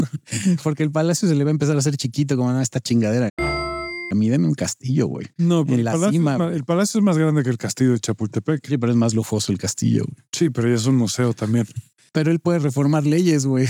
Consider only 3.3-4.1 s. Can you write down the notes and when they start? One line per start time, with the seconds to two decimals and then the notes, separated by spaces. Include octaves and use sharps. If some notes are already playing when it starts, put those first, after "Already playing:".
3.39 C2 D3 F4 E5 C7